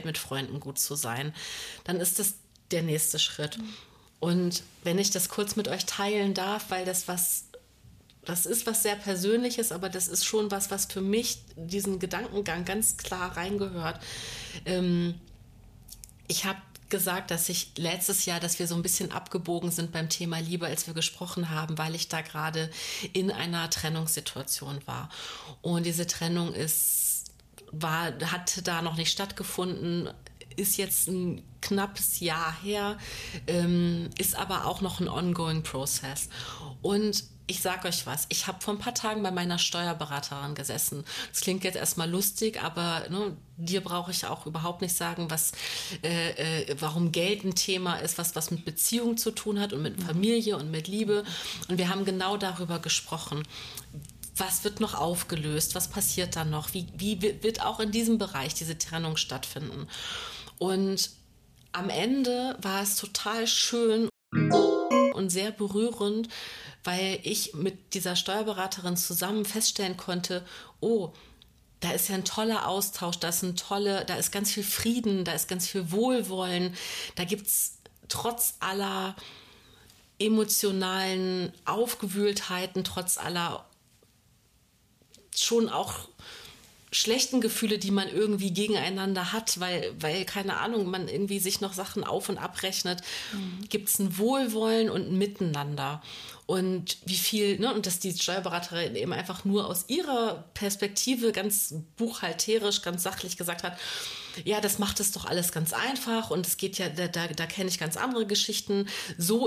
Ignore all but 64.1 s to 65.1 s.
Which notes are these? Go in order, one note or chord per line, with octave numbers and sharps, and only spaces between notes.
A#2 D#3 G#3
E4 G4 G#4 B4 C5 F5
B3 C#5 C6 C#6 C#7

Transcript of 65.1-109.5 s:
und sehr berührend, weil ich mit dieser Steuerberaterin zusammen feststellen konnte, oh, da ist ja ein toller Austausch, da ist ein tolle, da ist ganz viel Frieden, da ist ganz viel Wohlwollen, da gibt es trotz aller emotionalen Aufgewühltheiten, trotz aller schon auch schlechten Gefühle, die man irgendwie gegeneinander hat, weil, weil, keine Ahnung, man irgendwie sich noch Sachen auf und abrechnet, mhm. gibt es ein Wohlwollen und ein Miteinander. Und wie viel, ne, und dass die Steuerberaterin eben einfach nur aus ihrer Perspektive ganz buchhalterisch, ganz sachlich gesagt hat, ja, das macht es doch alles ganz einfach und es geht ja, da, da, da kenne ich ganz andere Geschichten. So